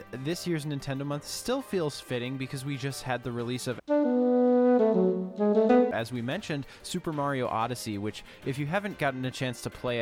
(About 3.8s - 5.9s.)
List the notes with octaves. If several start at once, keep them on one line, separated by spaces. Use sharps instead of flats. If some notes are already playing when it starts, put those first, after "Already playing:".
D4
B3
A3
F#3
G#3
A3
B3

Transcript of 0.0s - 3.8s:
of this year's Nintendo month still feels fitting because we just had the release of,